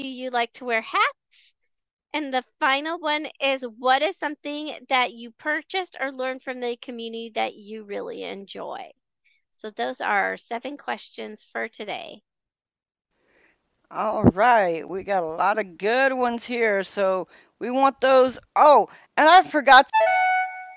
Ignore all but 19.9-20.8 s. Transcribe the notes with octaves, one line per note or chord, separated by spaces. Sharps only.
A5
E5
F#5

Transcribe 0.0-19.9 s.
you like to wear hats? And the final one is what is something that you purchased or learned from the community that you really enjoy? So those are our seven questions for today. All right, we got a lot of good ones here. So we want those. Oh, and I forgot